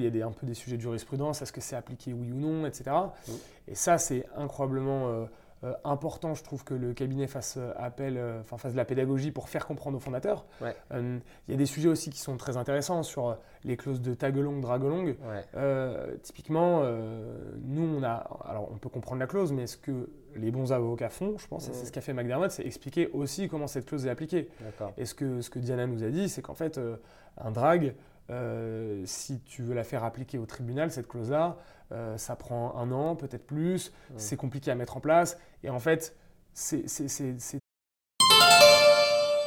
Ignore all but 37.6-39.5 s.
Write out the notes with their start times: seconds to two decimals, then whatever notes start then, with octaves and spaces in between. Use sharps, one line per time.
38.20 C6
38.30 A4
38.40 F5
38.51 A5
38.61 D5